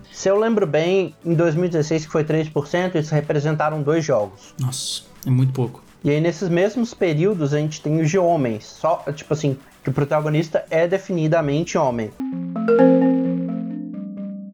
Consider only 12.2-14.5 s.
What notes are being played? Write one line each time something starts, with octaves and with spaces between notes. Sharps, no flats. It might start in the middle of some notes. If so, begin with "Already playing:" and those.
Already playing: C4
F3
A3
A#4
F3 C4 C5
C4
F3
A3
D4
G3
G3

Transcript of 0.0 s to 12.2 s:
Se eu lembro bem, em 2016 que foi 3%, eles representaram dois jogos. Nossa, é muito pouco. E aí nesses mesmos períodos a gente tem os de homens, só tipo assim, que o protagonista é definidamente homem.